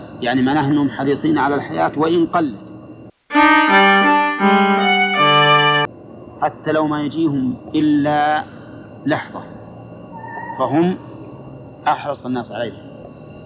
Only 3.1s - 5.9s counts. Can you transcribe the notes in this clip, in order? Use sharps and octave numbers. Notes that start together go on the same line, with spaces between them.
D4 D#4
G3 D5
D4
G3 G#3
F#5
D3 D5